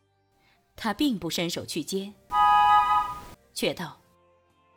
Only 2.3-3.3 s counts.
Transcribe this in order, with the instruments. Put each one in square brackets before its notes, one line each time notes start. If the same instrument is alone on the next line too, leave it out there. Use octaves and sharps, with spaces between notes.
[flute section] G#5 B5 D#6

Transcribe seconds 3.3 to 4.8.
却道